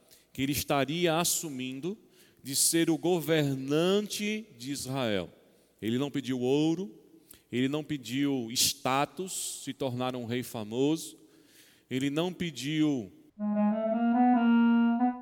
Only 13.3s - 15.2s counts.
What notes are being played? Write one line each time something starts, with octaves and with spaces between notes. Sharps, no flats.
G#3
G#3
A3
A3
A#3
B3
A#3
B3